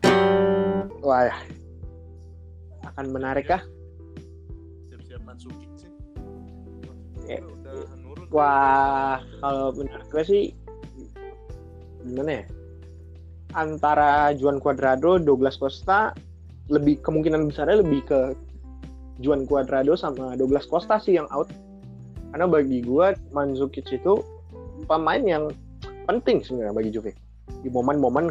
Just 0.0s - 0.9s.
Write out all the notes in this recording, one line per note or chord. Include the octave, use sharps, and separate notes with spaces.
G2 F#3 G3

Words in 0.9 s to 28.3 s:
wah akan menarik kah? Siap-siap Mansuki sih. Ya. wah kalau menurut gue sih gimana ya? Antara Juan Cuadrado Douglas Costa lebih kemungkinan besarnya lebih ke Juan Cuadrado sama Douglas Costa sih yang out. Karena bagi gue Mandzukic itu pemain yang penting sebenarnya bagi Juve di momen-momen